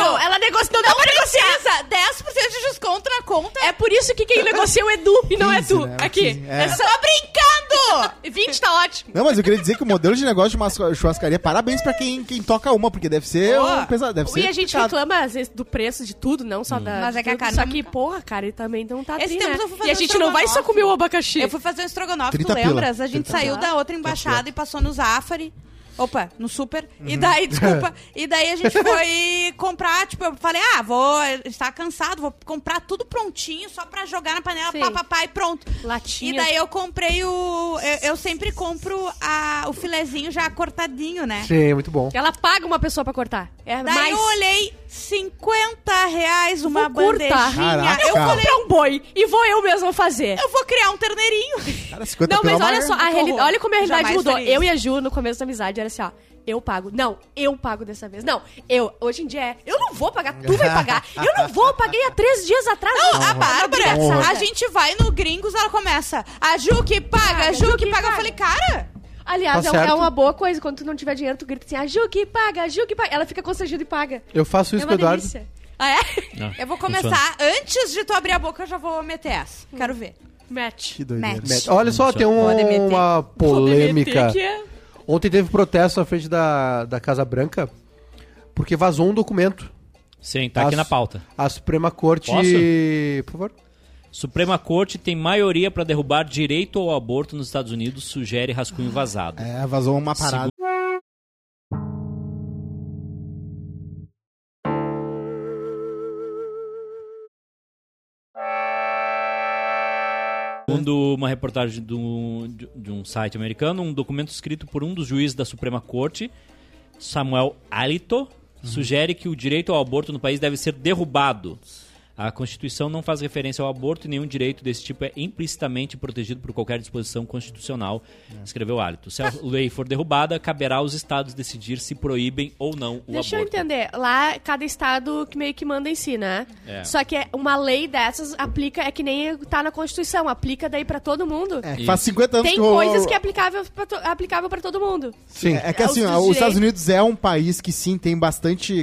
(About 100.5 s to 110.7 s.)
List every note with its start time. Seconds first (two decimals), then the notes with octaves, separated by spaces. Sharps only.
100.60 F#4
101.71 A1 F#2 D3 G#3
104.65 D2 E4 A4 C5
108.37 A3 C#5 D5 E5 G5